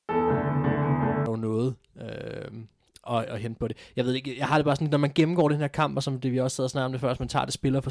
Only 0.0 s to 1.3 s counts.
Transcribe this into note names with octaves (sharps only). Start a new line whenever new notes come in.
E2 A4
D3 A3
E2
D3 A3
E2
D3 A3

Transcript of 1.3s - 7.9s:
jo noget øh, at, at hente på det. Jeg ved ikke, jeg har det bare sådan, når man gennemgår den her kamp, og som det vi også sad og snakkede om det først, man tager det spiller for